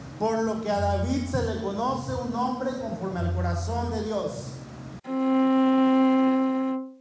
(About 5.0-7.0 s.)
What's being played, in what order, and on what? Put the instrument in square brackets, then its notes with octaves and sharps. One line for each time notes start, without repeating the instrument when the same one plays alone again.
[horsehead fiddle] C4